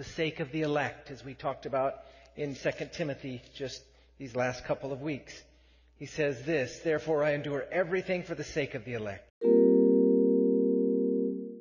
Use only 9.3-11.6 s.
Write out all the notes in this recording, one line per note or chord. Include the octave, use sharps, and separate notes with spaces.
G3 A#3 C4 F4 G4 A#4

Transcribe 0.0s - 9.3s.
sake of the elect, as we talked about in 2 Timothy just these last couple of weeks. He says this, Therefore I endure everything for the sake of the elect,